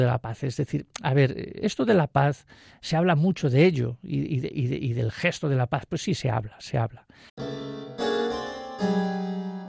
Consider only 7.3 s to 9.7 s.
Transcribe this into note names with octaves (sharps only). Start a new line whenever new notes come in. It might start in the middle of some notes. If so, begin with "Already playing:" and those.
C#2 A3
A#3 C#4 D4 F#4 G#4 A4
C4 D5 C6
F#3 G3 D#4 G#4